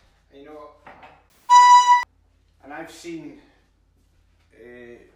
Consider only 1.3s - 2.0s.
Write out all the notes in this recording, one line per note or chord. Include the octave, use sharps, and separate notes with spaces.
B5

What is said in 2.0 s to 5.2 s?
and I've seen uh,